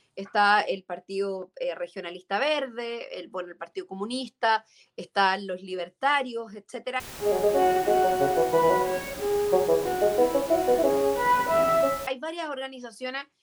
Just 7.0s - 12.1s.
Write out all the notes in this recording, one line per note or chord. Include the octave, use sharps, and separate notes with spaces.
G#4
G#3
F#3
G#3
C#4 F#4
G#3 F#4
F#3
C#3
E3
E3 B4
E3
F#3
C#5
G#4
F#3
E3
F#4
G#3
B3 E4
C#4
E4 F#4
B3
E4
C#4 G#4
B4
E5
C#4